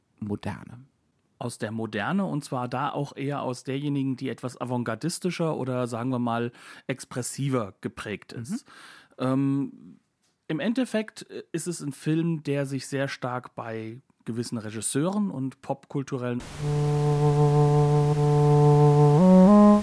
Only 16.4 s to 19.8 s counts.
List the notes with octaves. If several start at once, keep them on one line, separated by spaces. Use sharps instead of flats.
D3
D3
F#3
G#3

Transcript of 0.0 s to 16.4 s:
Moderne. Aus der Moderne und zwar da auch eher aus derjenigen, die etwas avantgardistischer oder sagen wir mal expressiver geprägt ist. Ähm, Im Endeffekt ist es ein Film, der sich sehr stark bei gewissen Regisseuren und popkulturellen